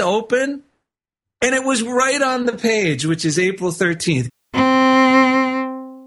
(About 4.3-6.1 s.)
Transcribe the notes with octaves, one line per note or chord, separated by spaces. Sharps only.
C4